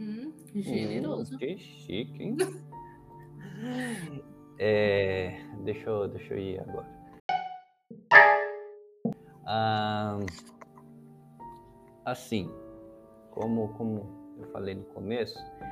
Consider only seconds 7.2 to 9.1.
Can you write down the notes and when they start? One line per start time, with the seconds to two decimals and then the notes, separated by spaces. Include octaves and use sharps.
7.29 F#5
8.11 G#4 A4 D5 E5 A5 A#5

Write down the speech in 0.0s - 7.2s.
Generoso. Hum, que chique, hein? É, deixa, eu, deixa eu ir agora.